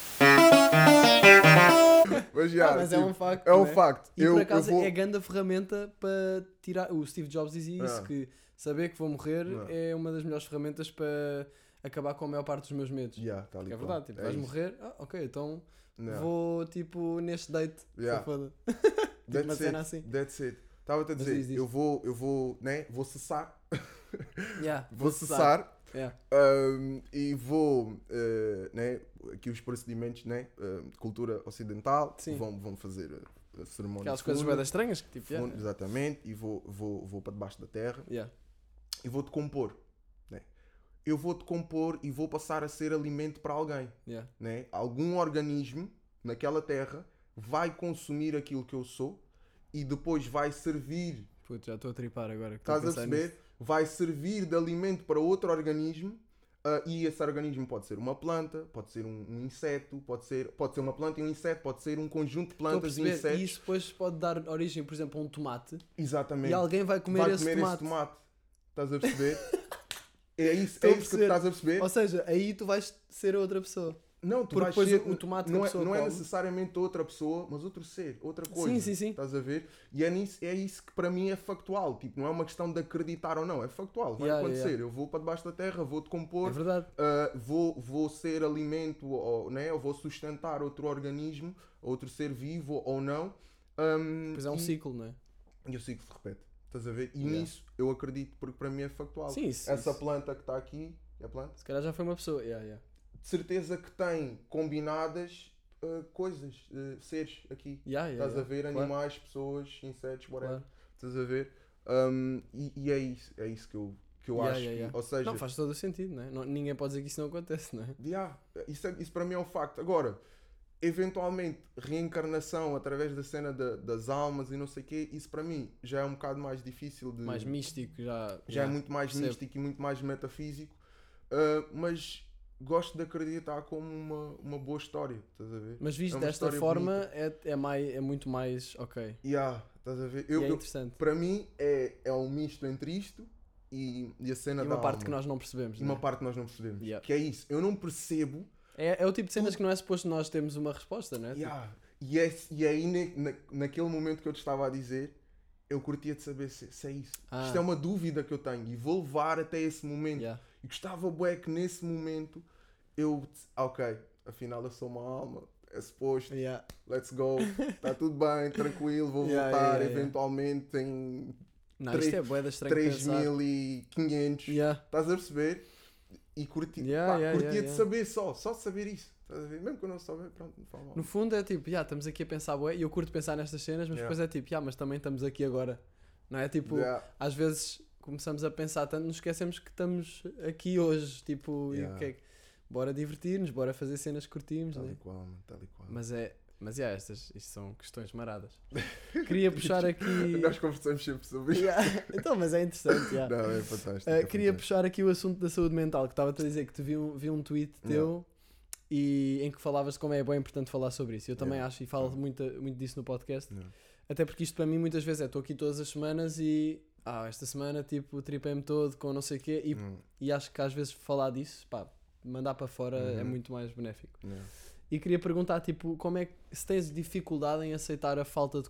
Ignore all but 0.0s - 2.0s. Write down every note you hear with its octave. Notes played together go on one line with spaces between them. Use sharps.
C#3
E4
C#4
D#3
D4
A#3
G3
D#3
F3
E4